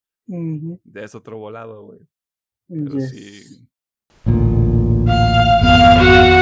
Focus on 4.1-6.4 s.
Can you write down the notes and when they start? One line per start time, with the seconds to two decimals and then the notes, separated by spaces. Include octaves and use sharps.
4.26 A1 D2 A#2
5.08 F5
5.61 G#1 F2 B3 F5
5.98 F#4 F#5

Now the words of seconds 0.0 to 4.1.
Ya es otro volado, güey. Pero Yes. sí.